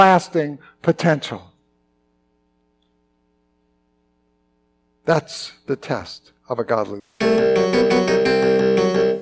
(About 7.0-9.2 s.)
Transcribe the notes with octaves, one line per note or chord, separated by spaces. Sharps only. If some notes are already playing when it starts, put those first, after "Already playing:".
C2 A3
C2
F#3
C2 B3
F#3 B3
C2 D#4
C2 C4
C2
C2
F#3
C2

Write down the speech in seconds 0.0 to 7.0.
lasting potential? That's the test of a godly